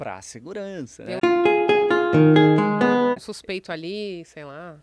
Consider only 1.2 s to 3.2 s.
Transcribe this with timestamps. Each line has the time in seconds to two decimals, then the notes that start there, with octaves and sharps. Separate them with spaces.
1.23 F4
1.45 G#4
1.69 G#4
1.91 F4
2.14 D#3
2.36 G#4
2.58 G#3
2.81 B3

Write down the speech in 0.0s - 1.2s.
pra segurança, Tem né?